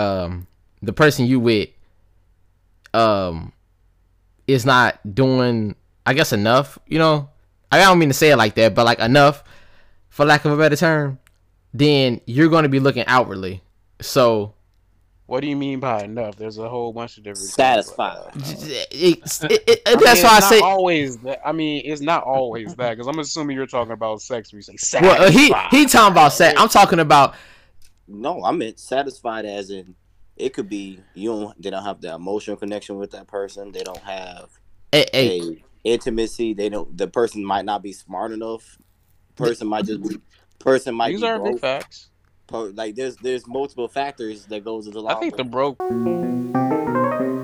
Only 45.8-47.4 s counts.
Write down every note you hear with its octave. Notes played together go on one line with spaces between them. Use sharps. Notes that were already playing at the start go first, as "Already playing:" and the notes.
Already playing: F#4
A#2
F3
B2
C3 G4
D#3 A4
B2 A#4
C5
C#5
D#5
C3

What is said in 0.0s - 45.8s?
um the person you with um is not doing I guess enough, you know. I don't mean to say it like that, but like enough for lack of a better term, then you're going to be looking outwardly. So What do you mean by enough? There's a whole bunch of different. Satisfied. it's, it, it, I mean, that's why I say always that. I mean, it's not always that because I'm assuming you're talking about sex. When you say satisfied. well, uh, he he talking about sex. I'm talking about No, I meant satisfied as in it could be you don't they don't have the emotional connection with that person. They don't have hey, hey, a intimacy. They don't the person might not be smart enough. Person might just be person might These be are big facts. Po- Like there's there's multiple factors that goes into the law I think the broke